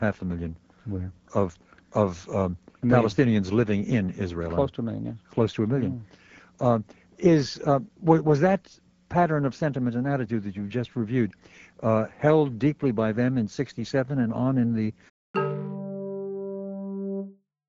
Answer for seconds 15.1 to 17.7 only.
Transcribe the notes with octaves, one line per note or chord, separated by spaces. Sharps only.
D3 G3 G4 A4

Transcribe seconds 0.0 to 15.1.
half a million Where? of of um, Palestinians living in Israel? Close to a million, yeah. Close to a million. Mm. Uh, is uh, was that pattern of sentiment and attitude that you just reviewed held deeply by them in 67 and on in the